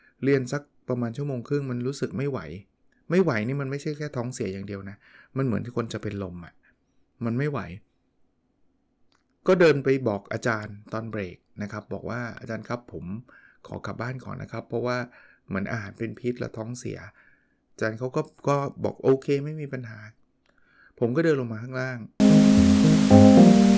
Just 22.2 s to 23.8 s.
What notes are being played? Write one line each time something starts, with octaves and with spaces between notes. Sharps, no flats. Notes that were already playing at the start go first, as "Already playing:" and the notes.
Already playing: G#3 C4
D#3
F2
D#3
G2 G#3 C4
F3 G3 A#3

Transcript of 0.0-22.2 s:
เรียนสัก ประมาณชั่วโมงครึ่งมันรู้สึกไม่ไหวไม่ไหวนี่มันไม่ใช่แค่ท้องเสียอย่างเดียวนะมันเหมือนที่คนจะเป็นลมอะ่ะมันไม่ไหวก็เดินไปบอกอาจารย์ตอนเบรกนะครับ บอกว่าอาจารย์ครับผมขอกลับบ้านก่อนนะครับ เพราะว่าเหมือนอาหารเป็นพิษและท้องเสียอาจารย์เขาก็ก็บอกโอเคไม่มีปัญหาผมก็เดินลงมาข้างล่าง